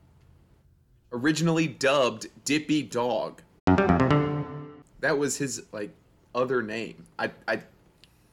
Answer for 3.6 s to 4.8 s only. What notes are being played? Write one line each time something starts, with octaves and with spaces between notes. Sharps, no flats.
F#2
G3
F2
C3
D3